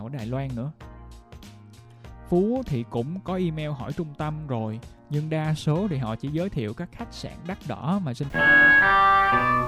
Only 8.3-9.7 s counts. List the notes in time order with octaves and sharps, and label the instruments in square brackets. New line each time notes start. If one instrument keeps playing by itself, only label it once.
[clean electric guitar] E2 D3 [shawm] C#5
[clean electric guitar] G3 [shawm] G4
[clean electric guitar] B2 [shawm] D5